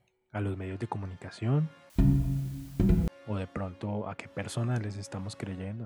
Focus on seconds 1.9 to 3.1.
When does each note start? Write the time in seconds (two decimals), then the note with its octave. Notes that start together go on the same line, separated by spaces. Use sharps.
1.98 C#3
2.80 F#3
2.89 E3